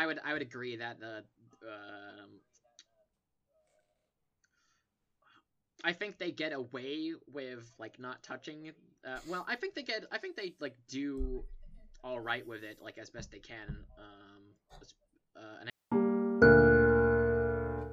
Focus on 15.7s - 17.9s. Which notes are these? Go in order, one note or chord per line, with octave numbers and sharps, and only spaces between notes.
G3 A#3
D2 A#2 A#4 F#6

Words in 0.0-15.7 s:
I would I would agree that the um, I think they get away with like not touching. Uh, well, I think they get. I think they like do all right with it, like as best they can. Um, uh, and